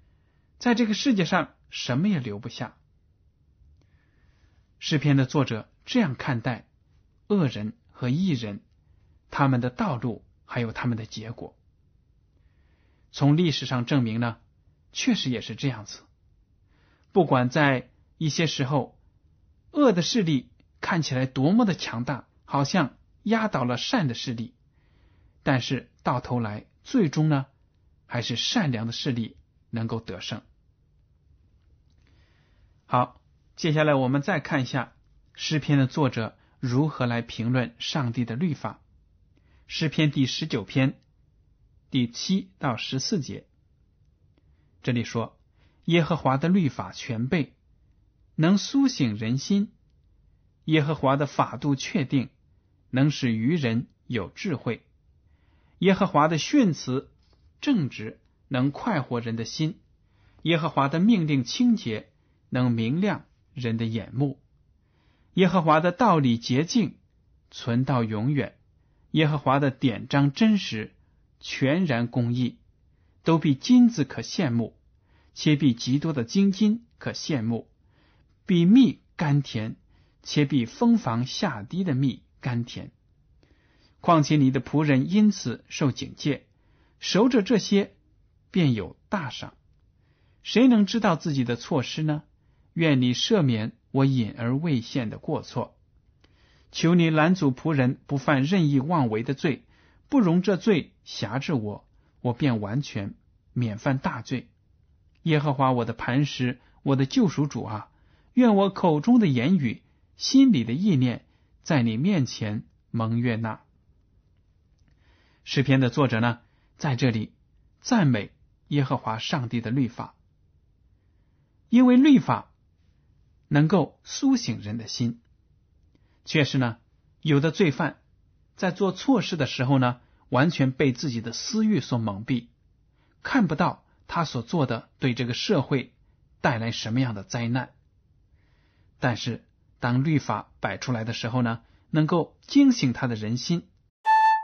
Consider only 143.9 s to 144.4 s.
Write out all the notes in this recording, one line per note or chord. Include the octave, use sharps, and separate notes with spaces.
A5